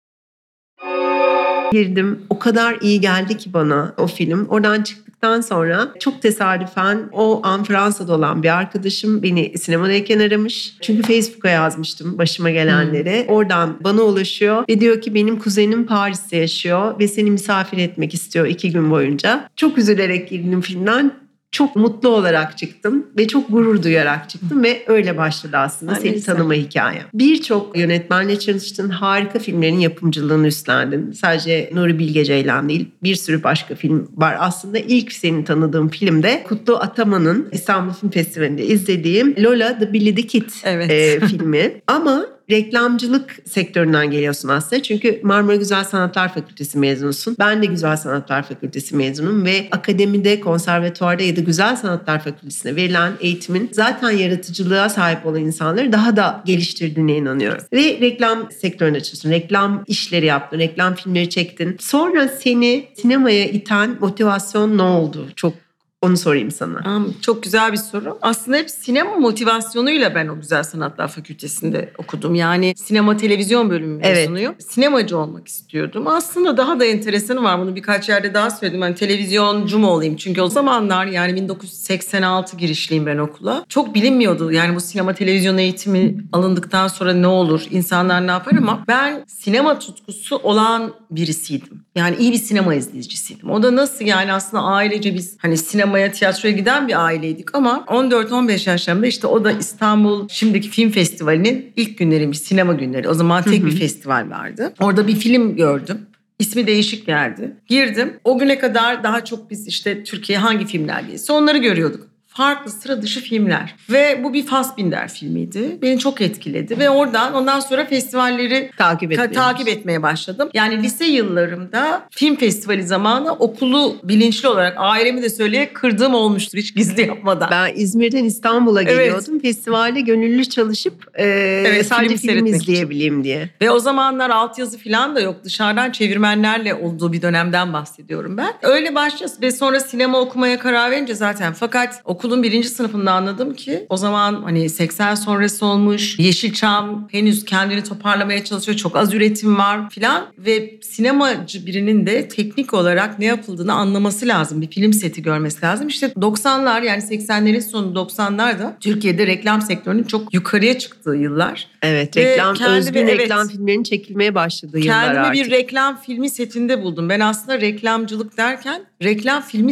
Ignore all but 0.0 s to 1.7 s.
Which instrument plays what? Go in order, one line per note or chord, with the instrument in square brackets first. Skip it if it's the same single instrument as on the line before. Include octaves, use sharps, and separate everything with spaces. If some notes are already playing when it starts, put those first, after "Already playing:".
[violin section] C#4 F#4 C5 C#5 A5 D#6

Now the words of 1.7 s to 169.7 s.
girdim. O kadar iyi geldi ki bana o film. Oradan çıktıktan sonra çok tesadüfen o an Fransa'da olan bir arkadaşım beni sinemadayken aramış. Çünkü Facebook'a yazmıştım başıma gelenleri. Oradan bana ulaşıyor ve diyor ki benim kuzenim Paris'te yaşıyor ve seni misafir etmek istiyor iki gün boyunca. Çok üzülerek girdim filmden çok mutlu olarak çıktım ve çok gurur duyarak çıktım ve öyle başladı aslında ne seni tanıma hikayem. Birçok yönetmenle çalıştın, harika filmlerin yapımcılığını üstlendin. Sadece Nuri Bilge Ceylan değil, bir sürü başka film var. Aslında ilk senin tanıdığım filmde Kutlu Ataman'ın İstanbul Film Festivali'nde izlediğim Lola the Billy the Kid Evet. e, filmi. Ama reklamcılık sektöründen geliyorsun aslında. Çünkü Marmara Güzel Sanatlar Fakültesi mezunusun. Ben de Güzel Sanatlar Fakültesi mezunum ve akademide, konservatuvarda ya da Güzel Sanatlar Fakültesine verilen eğitimin zaten yaratıcılığa sahip olan insanları daha da geliştirdiğine inanıyorum. Ve reklam sektöründe çalıştın. Reklam işleri yaptın, reklam filmleri çektin. Sonra seni sinemaya iten motivasyon ne oldu? Çok onu sorayım sana. Çok güzel bir soru. Aslında hep sinema motivasyonuyla ben o Güzel Sanatlar Fakültesi'nde okudum. Yani sinema televizyon bölümü Evet. mezunuyum. Sinemacı olmak istiyordum. Aslında daha da enteresanı var. Bunu birkaç yerde daha söyledim. Hani televizyoncu mu olayım? Çünkü o zamanlar yani 1986 girişliyim ben okula. Çok bilinmiyordu. Yani bu sinema televizyon eğitimi alındıktan sonra ne olur? İnsanlar ne yapar ama ben sinema tutkusu olan birisiydim. Yani iyi bir sinema izleyicisiydim. O da nasıl yani aslında ailece biz hani sinemaya, tiyatroya giden bir aileydik ama 14-15 yaşlarında işte o da İstanbul şimdiki film festivalinin ilk günleriymiş sinema günleri. O zaman tek bir festival vardı. Orada bir film gördüm. İsmi değişik geldi. Girdim. O güne kadar daha çok biz işte Türkiye hangi filmler gelirse onları görüyorduk. Farklı sıra dışı filmler. Ve bu bir Fassbinder filmiydi. Beni çok etkiledi. Ve oradan ondan sonra festivalleri Takip etmeye takip etmeye başladım. Yani lise yıllarımda film festivali zamanı okulu bilinçli olarak ailemi de söyleye kırdığım olmuştur hiç gizli yapmadan. Ben İzmir'den İstanbul'a Evet. geliyordum. Festivalde gönüllü çalışıp e, sadece film film, seyretmek için. izleyebileyim diye. Ve o zamanlar altyazı falan da yok. Dışarıdan çevirmenlerle olduğu bir dönemden bahsediyorum ben. Öyle başlıyoruz ve sonra sinema okumaya karar verince zaten fakat okul okulun birinci sınıfında anladım ki o zaman hani 80 sonrası olmuş. Yeşilçam henüz kendini toparlamaya çalışıyor. Çok az üretim var filan. Ve sinemacı birinin de teknik olarak ne yapıldığını anlaması lazım. Bir film seti görmesi lazım. İşte 90'lar yani 80'lerin sonu 90'larda Türkiye'de reklam sektörünün çok yukarıya çıktığı yıllar. Evet, Ve reklam kendimi- özgün evet. reklam filmlerinin çekilmeye başladığı yıllar Kendimi artık. bir reklam filmi setinde buldum. Ben aslında reklamcılık derken reklam filmi